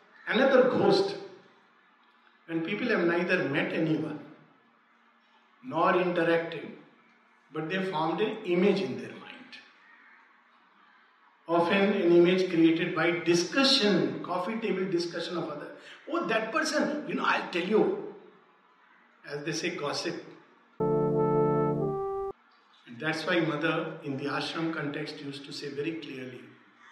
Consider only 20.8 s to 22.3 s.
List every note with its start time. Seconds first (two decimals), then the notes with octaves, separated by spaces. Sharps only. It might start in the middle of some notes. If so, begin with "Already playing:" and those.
Already playing: D3 F3 A3 A4
21.14 A4
21.78 G4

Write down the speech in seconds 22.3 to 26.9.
And that's why mother in the ashram context used to say very clearly,